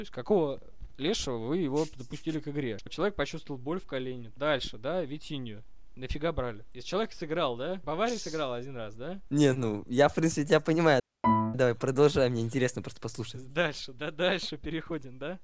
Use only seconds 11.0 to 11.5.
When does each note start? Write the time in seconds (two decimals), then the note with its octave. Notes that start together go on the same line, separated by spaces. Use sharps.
11.24 A2 B5